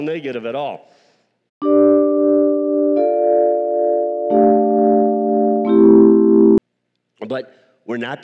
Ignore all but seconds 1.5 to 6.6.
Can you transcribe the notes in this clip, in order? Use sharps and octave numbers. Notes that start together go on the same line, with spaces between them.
D4 G4 D5
F4 A4 D5 F5
A3 D4 G4 D5 F5
A3 C4 E4 G4